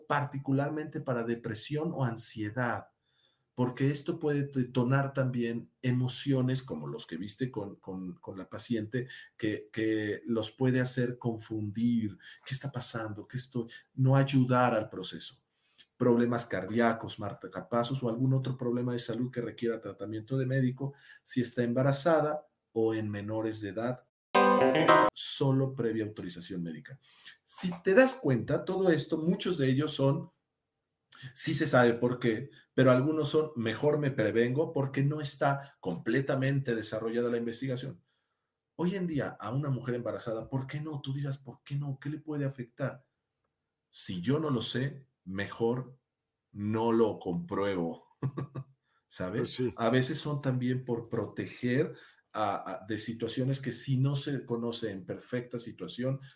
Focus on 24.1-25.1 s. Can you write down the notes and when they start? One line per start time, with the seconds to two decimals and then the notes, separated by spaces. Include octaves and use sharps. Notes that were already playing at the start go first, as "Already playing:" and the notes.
24.35 G3 B3 C5
24.61 C3
24.75 D#3 E3
24.88 D#4 E4 F#4 C5 D#5 E5